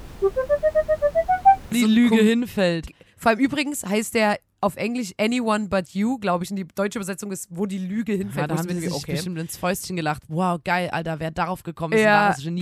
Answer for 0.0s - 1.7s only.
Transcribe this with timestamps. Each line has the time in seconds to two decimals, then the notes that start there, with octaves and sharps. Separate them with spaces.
0.21 G4
0.36 C5
0.49 D5
0.62 D#5
0.74 D#5
0.88 D#5
1.01 D5
1.14 E5
1.28 F#5
1.45 G5